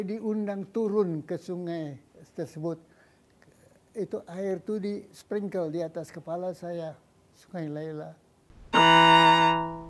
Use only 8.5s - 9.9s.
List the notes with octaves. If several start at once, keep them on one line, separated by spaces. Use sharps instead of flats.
E3 A#5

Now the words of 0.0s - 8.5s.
diundang turun ke sungai tersebut. Itu air itu di sprinkle di atas kepala saya. Sungai Lela.